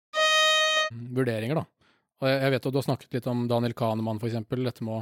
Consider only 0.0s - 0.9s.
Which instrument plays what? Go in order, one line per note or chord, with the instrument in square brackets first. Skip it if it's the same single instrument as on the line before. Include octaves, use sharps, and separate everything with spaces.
[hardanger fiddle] D#5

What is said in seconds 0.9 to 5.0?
vurderinger, da. Og jeg vet at du har snakket litt om Daniel Kahneman, for eksempel, dette med